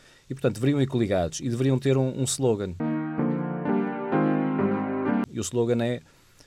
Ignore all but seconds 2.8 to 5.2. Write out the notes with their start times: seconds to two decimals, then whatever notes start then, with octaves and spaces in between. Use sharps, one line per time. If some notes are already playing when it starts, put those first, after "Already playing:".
Already playing: D#3 A#3 D#4
3.18 D3 F3 A#3
3.65 G3 A#3 D4
4.12 D#3 G#3 C4 F4
4.59 G#2 G3 C4
5.05 G3 A#3 D4 G4